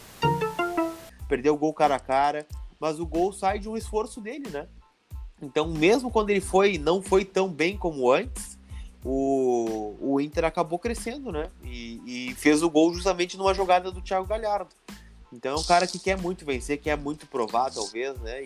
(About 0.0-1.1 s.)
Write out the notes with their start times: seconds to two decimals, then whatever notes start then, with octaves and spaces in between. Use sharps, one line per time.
0.22 E2 D3 F3 A#4 A#5
0.41 A4 A5
0.59 F4 F5
0.77 E4 E5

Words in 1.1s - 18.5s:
perdeu o gol cara a cara, mas o gol sai de um esforço dele, né? Então, mesmo quando ele foi, não foi tão bem como antes, o, o Inter acabou crescendo, né? E, e, fez o gol justamente numa jogada do Thiago Galhardo. Então é um cara que quer muito vencer, quer muito provar, talvez, né?